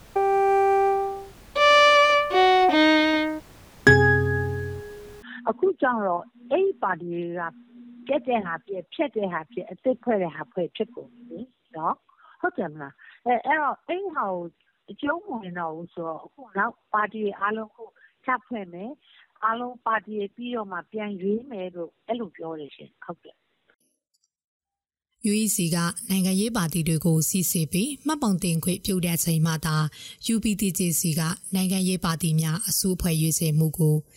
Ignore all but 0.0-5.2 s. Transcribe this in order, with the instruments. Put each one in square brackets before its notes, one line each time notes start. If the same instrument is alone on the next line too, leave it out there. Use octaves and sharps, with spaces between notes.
[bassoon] G4
[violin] D5
F#4
D#4
[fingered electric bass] F#2 C3 C4 [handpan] G#4 [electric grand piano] G#6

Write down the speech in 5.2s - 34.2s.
အခုကြောင့်တော့အဲ့ဒီပါတီတွေကပြက်တဲ့ဟာပြက်ဖြက်တဲ့ဟာပြက်အစ်ဖွဲ့တဲ့ဟာဖွဲ့ဖြစ်ကုန်ပြီနော်ဟုတ်တယ်မလားအဲအဲ့တော့အဲ့ဒီဟာကိုအကျုံးဝင်တော့ဘူးဆိုတော့အခုနောက်ပါတီအားလုံးကိုချက်ဖွဲ့မယ်အားလုံးပါတီပြီးတော့မှပြန်ရွေးမယ်လို့အဲ့လိုပြောတယ်ရှင်ဟုတ်တယ် UEC က နိုင်ငံရေးပါတီတွေကိုစီစစ်ပြီးမှတ်ပုံတင်ခွင့်ပြုတဲ့ချိန်မှသာ UPTJC က နိုင်ငံရေးပါတီများအစုအဖွဲ့ရွေးချယ်မှုကို